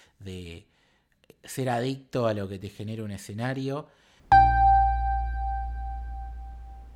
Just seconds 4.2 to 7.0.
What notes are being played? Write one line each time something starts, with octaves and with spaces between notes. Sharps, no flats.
A#1 G5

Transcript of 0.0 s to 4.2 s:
de ser adicto a lo que te genera un escenario